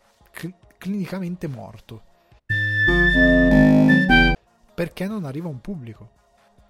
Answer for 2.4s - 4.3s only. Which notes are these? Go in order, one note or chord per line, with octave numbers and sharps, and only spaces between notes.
G#2 A6
G1 F3
F2 D#5
G#1
F#3 A6
F#1 E2 B3 G5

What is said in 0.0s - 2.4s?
cl- clinicamente morto